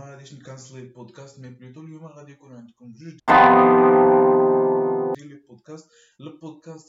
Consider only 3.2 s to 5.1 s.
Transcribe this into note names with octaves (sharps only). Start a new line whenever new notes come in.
C3 D#3 F3 B3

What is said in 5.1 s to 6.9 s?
ديال لي بودكاست البودكاست